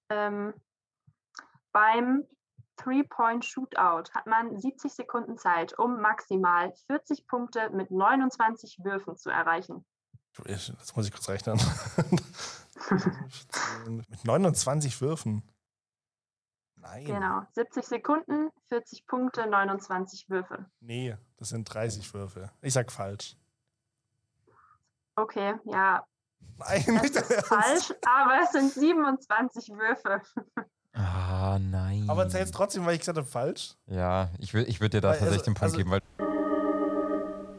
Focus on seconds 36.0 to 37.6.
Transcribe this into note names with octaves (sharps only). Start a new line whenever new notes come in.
G3 D4 D#4 G#4 D5 D#5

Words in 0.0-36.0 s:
Ähm, beim Three-Point-Shootout hat man 70 Sekunden Zeit, um maximal 40 Punkte mit 29 Würfen zu erreichen. Ich- Jetzt muss ich kurz rechnen. mit 29 Würfen. Nein. Genau, 70 Sekunden, 40 Punkte, 29 Würfe. Nee, das sind 30 Würfe. Ich sag falsch. Okay, ja, Nein, das nicht ist falsch, aber es sind 27 Würfe. Ah, nein. Aber zählst trotzdem, weil ich gesagt habe, falsch? Ja, ich würde ich würd dir da Weil, tatsächlich also- den Punkt also geben, weil